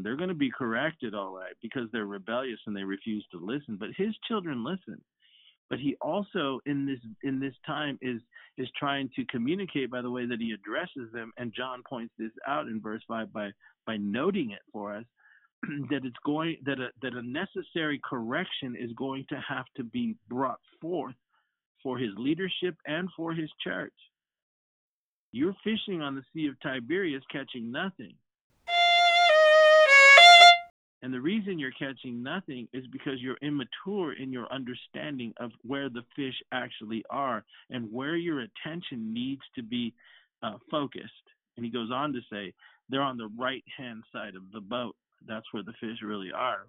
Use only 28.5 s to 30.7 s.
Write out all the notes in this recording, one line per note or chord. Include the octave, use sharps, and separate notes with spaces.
F5
D#5
C#5
F5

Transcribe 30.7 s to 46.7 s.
and the reason you're catching nothing is because you're immature in your understanding of where the fish actually are and where your attention needs to be uh, focused. And he goes on to say, they're on the right hand side of the boat. That's where the fish really are.